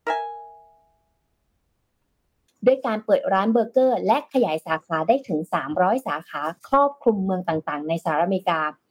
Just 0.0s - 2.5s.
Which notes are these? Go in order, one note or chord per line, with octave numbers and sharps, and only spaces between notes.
A#4 E5 G#5